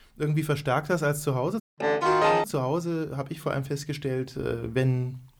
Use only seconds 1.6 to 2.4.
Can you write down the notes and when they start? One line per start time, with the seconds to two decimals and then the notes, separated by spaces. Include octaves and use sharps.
1.80 A1 D3
2.01 D#3 B3 F4 F#4
2.22 C#3 E3 F3 D#5 A5